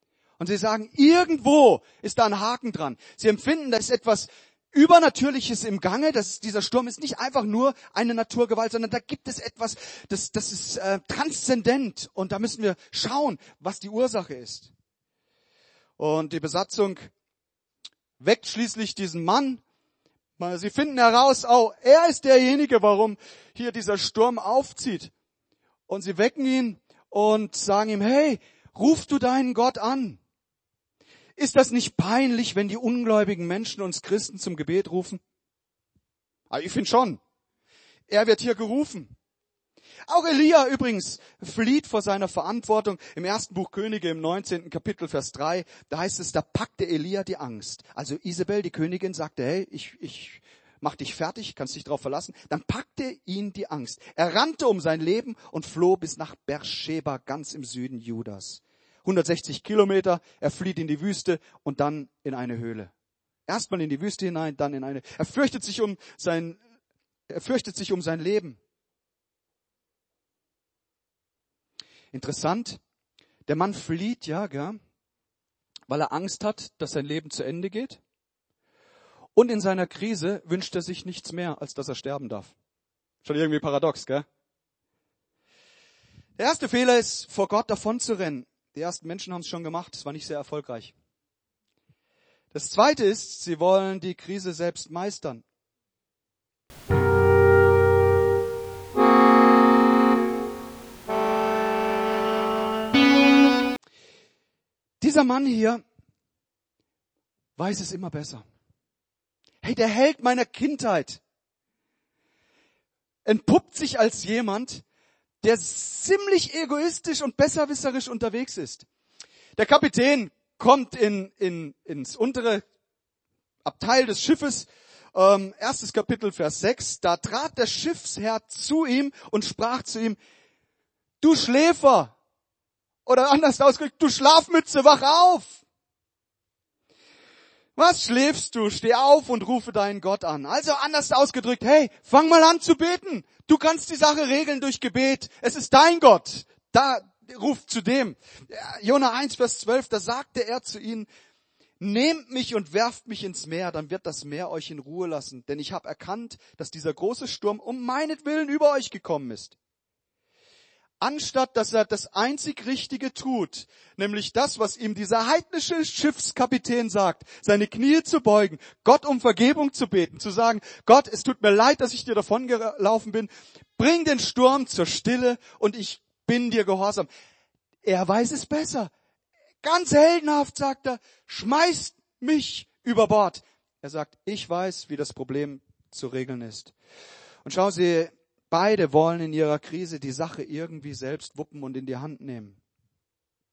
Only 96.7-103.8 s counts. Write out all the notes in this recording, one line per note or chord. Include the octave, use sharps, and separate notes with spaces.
F#2 B2 G4 A#4
A#3 C4 F#4 G#4
G3 A3
B3 C#4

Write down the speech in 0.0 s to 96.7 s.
Und sie sagen, irgendwo ist da ein Haken dran. Sie empfinden, da ist etwas Übernatürliches im Gange. Das, dieser Sturm ist nicht einfach nur eine Naturgewalt, sondern da gibt es etwas, das, das ist äh, transzendent. Und da müssen wir schauen, was die Ursache ist. Und die Besatzung weckt schließlich diesen Mann. Sie finden heraus, oh, er ist derjenige, warum hier dieser Sturm aufzieht. Und sie wecken ihn und sagen ihm, hey, ruf du deinen Gott an. Ist das nicht peinlich, wenn die ungläubigen Menschen uns Christen zum Gebet rufen? Aber ah, ich finde schon. Er wird hier gerufen. Auch Elia übrigens flieht vor seiner Verantwortung. Im ersten Buch Könige im 19. Kapitel Vers 3, da heißt es, da packte Elia die Angst. Also Isabel, die Königin, sagte, hey, ich, ich mach dich fertig, kannst dich drauf verlassen. Dann packte ihn die Angst. Er rannte um sein Leben und floh bis nach Beersheba, ganz im Süden Judas. 160 Kilometer, er flieht in die Wüste und dann in eine Höhle. Erstmal in die Wüste hinein, dann in eine. Er fürchtet sich um sein, er fürchtet sich um sein Leben. Interessant. Der Mann flieht, ja, gell, weil er Angst hat, dass sein Leben zu Ende geht. Und in seiner Krise wünscht er sich nichts mehr, als dass er sterben darf. Schon irgendwie paradox, gell? Der erste Fehler ist, vor Gott davon zu rennen. Die ersten Menschen haben es schon gemacht, es war nicht sehr erfolgreich. Das zweite ist, sie wollen die Krise selbst meistern.